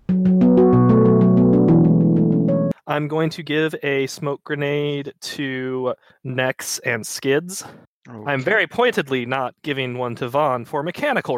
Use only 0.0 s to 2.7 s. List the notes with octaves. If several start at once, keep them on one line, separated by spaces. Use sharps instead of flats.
F#3
F#3
B3
F#4
B2
A3
F#3
F#3
B3
D4
E3
G#3
A3
A3
C#4
C#5